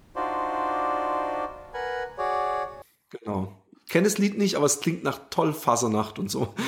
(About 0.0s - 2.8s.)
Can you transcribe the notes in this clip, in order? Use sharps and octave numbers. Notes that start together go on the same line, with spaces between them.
D4 D#4 F4 F#4 C5 D5
A#4 B4 F#5 G#5
F#4 G#4 C#5 D5